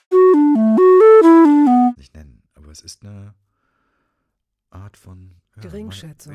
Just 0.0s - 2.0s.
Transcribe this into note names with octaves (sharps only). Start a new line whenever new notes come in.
F#4
D4
A3
F#4
A4
E4
D4
B3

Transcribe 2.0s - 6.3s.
nicht nennen, aber es ist eine Art von ja, Geringschätzung.